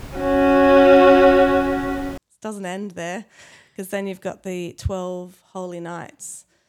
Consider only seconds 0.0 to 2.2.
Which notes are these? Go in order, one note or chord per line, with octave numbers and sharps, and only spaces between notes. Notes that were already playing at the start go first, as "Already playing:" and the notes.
C#4 F#4